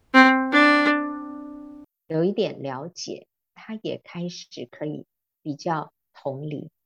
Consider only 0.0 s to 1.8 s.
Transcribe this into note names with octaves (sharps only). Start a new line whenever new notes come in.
C4
D4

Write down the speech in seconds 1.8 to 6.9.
有一点了解，她也开始可以比较同理